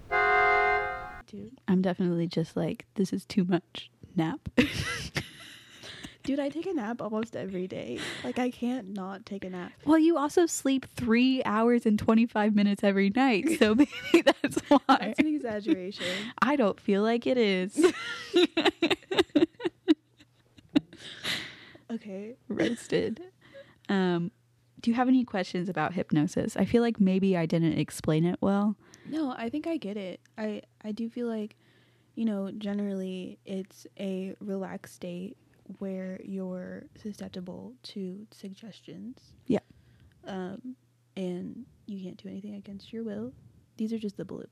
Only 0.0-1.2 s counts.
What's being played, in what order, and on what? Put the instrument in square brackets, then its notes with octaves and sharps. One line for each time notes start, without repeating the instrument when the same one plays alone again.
[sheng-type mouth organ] F#4 G#4 C5 F5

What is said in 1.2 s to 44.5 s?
too. I'm definitely just like, this is too much nap. Dude, I take a nap almost every day. Like I can't not take a nap. well, you also sleep three hours and 25 minutes every night. So maybe that's why. That's an exaggeration. I don't feel like it is. Okay. Roasted. Um, do you have any questions about hypnosis? I feel like maybe I didn't explain it well. No, I think I get it. I I do feel like, you know, generally it's a relaxed state where you're susceptible to suggestions. Yeah. Um, and you can't do anything against your will. These are just the bullet